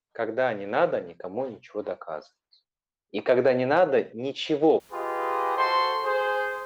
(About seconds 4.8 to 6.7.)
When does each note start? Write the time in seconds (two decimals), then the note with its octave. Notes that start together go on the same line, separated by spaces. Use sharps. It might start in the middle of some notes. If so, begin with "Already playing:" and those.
4.92 F4 G4 G#4 B4 D#5
5.56 F#4 A4 C5 C6
6.03 G#4 C5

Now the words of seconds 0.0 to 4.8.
когда не надо никому ничего доказывать. И когда не надо ничего